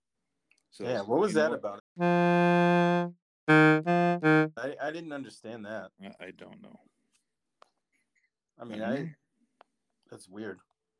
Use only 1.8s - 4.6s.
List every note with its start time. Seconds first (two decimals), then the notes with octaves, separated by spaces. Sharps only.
1.99 F3
3.48 D#3
3.86 F3
4.23 D#3